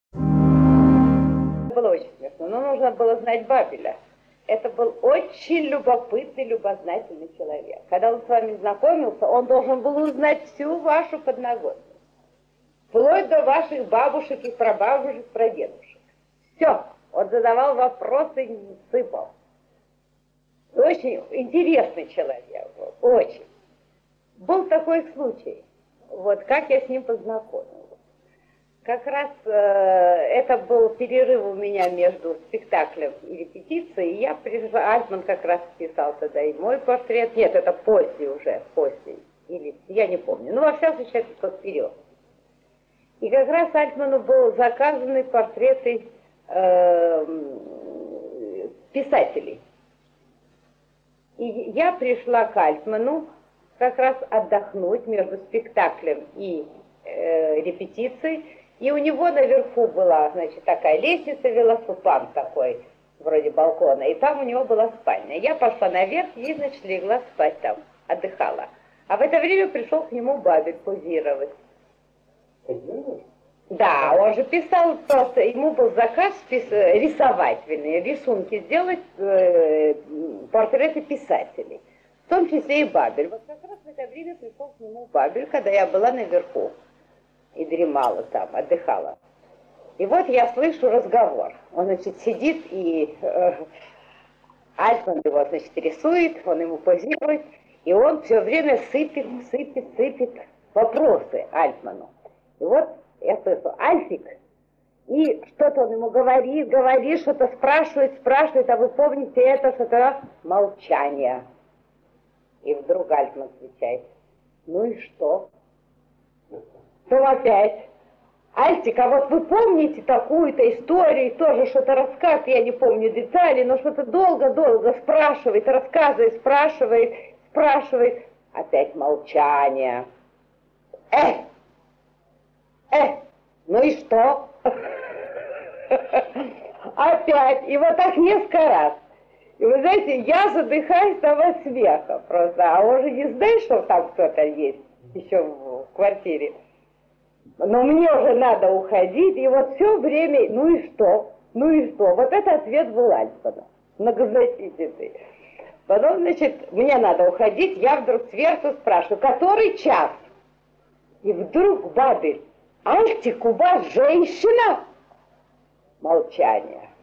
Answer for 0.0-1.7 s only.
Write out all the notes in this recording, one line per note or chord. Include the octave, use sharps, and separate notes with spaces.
D#2 D#3 G3 C4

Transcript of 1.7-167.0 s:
было очень смешно. Но нужно было знать Бабеля. Это был очень любопытный, любознательный человек. Когда он с вами знакомился, он должен был узнать всю вашу подноготную вплоть до ваших бабушек и прабабушек, прадедушек. Все, он задавал вопросы и сыпал. Очень интересный человек был, очень. Был такой случай, вот как я с ним познакомилась. Как раз э, это был перерыв у меня между спектаклем и репетицией, и я пришла, Альтман как раз писал тогда и мой портрет, нет, это после уже, после, или я не помню, ну во всяком случае это вперед. И как раз Альтману был заказаны портреты э, писателей. И я пришла к Альтману как раз отдохнуть между спектаклем и э, репетицией. И у него наверху была, значит, такая лестница, велосипед такой, вроде балкона, и там у него была спальня. Я пошла наверх и, значит, легла спать там, отдыхала. А в это время пришел к нему Бабель позировать. Да, он же писал просто, ему был заказ пис, рисовать, вернее, рисунки сделать, э, портреты писателей, в том числе и Бабель. Вот как раз в это время пришел к нему Бабель, когда я была наверху и дремала там, отдыхала. И вот я слышу разговор. Он, значит, сидит и э, Альтман его, значит, рисует, он ему позирует, и он все время сыпет, сыпет, сыпет вопросы Альтману. И вот слышу, Альфик, и что-то он ему говорит, говорит, что-то спрашивает, спрашивает, а вы помните это, что-то молчание. И вдруг Альфман отвечает, ну и что? Ну опять. Альтик, а вот вы помните такую-то историю, тоже что-то рассказывает, я не помню детали, но что-то долго-долго спрашивает, рассказывает, спрашивает, спрашивает. Опять молчание. Эх! Э, ну и что? Опять. И вот так несколько раз. И вы знаете, я задыхаюсь от смеха просто, а он же не знает, что там кто-то есть еще в квартире. Но мне уже надо уходить, и вот все время, ну и что? Ну и что? Вот это ответ был Альфана, многозначительный. Потом, значит, мне надо уходить, я вдруг сверху спрашиваю, который час? И вдруг Бабель, Альтик, у вас женщина? Молчание.